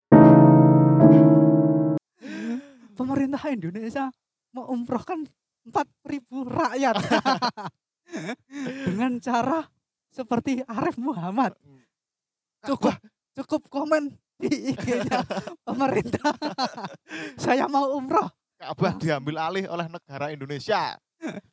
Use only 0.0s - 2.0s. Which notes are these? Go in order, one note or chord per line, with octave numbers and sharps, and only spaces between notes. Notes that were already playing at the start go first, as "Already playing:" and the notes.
C#3 E3 A3 D#4
D#3 A3 C#4 E4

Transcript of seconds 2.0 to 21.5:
Pemerintah Indonesia mengumrohkan 4000 rakyat dengan cara seperti Arif Muhammad. Cukup cukup komen di IG-nya pemerintah. Saya mau umroh. Ka'bah diambil alih oleh negara Indonesia.